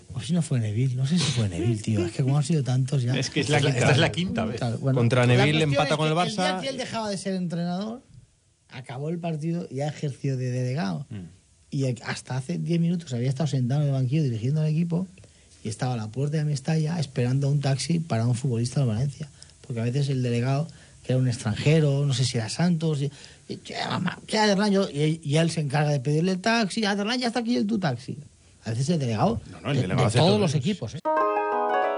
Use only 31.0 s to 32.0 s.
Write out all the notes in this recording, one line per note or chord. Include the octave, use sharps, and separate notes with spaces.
D#4
G#4 C5
G#5
B3
C#5 F#5
D5 E5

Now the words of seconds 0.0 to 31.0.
o si no fue Neville, no sé si fue Neville, tío. Es que como han sido tantos ya. Es que es Esta la es la- quinta. esta es la quinta vez. Claro, bueno, Contra Neville empata es con el que El día Barça. que él dejaba de ser entrenador, acabó el partido y ya ejerció de delegado. Mm. Y hasta hace 10 minutos había estado sentado en el banquillo dirigiendo al equipo y estaba a la puerta de Mestalla esperando un taxi para un futbolista de Valencia. Porque a veces el delegado, que era un extranjero, no sé si era Santos, y, y, "Che, mamá, che, Aderlan", yo- y, y él se encarga de pedirle el taxi, Aderlan, ya está aquí el tu taxi. A veces el delegado, No, no, el de, delegado de todos todo los equipos, ¿eh?